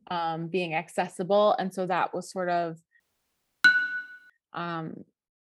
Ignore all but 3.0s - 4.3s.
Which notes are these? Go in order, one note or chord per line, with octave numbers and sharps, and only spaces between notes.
F#6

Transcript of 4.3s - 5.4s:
um,